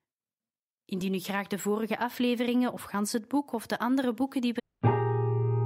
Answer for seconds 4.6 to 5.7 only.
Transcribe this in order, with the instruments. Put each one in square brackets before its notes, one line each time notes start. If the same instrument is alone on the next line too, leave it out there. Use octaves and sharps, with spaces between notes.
[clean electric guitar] A#2 G4 G#4 C#5 A#5